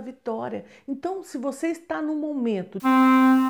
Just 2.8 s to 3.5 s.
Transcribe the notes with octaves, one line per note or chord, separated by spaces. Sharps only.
C4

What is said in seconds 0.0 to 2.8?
vitória. Então, se você está no momento